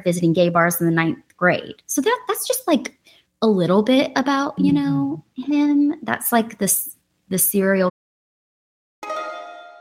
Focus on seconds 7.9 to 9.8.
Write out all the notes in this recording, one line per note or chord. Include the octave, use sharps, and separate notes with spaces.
G#4
D#5
F5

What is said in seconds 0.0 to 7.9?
visiting gay bars in the ninth grade. So that that's just like a little bit about, you know, him. That's like this the serial